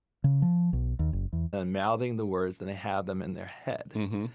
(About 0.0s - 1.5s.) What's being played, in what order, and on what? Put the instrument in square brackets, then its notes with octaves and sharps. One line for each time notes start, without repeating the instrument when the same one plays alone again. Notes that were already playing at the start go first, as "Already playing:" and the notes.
[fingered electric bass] C#3
F3
B1
D#2
F#1
E2